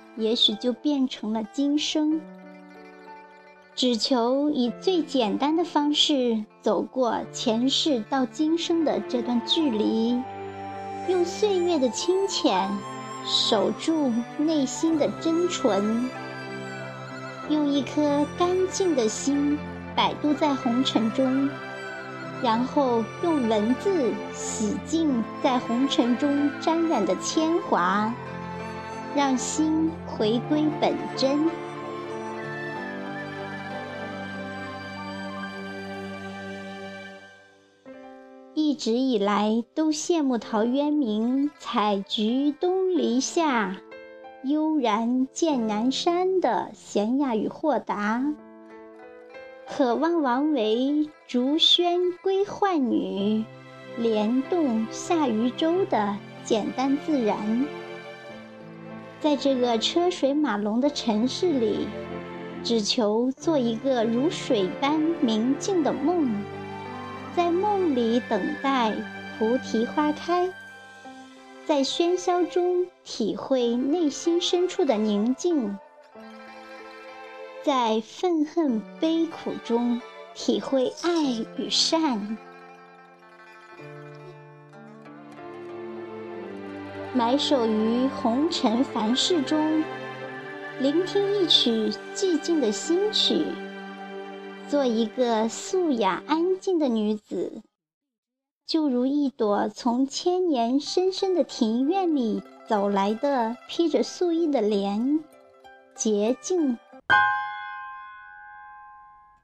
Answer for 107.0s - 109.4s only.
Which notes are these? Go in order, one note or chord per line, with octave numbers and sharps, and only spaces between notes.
G#5 C6 F#6 G6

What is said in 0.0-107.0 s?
也许就变成了今生。只求以最简单的方式走过前世到今生的这段距离，用岁月的清浅守住内心的真纯，用一颗干净的心。摆渡在红尘中，然后用文字洗净在红尘中沾染的铅华让心回归本真。一直以来都羡慕陶渊明采菊东篱下悠然见南山的娴雅与豁达。渴望王维“竹喧归浣女，莲动下渔舟”的简单自然。在这个车水马龙的城市里，只求做一个如水般明净的梦，在梦里等待菩提花开，在喧嚣中体会内心深处的宁静，在愤恨悲苦中体会爱与善。埋首于红尘凡事中，聆听一曲寂静的新曲，做一个素雅安静的女子，就如一朵从千年深深的庭院里走来的披着素衣的莲，洁净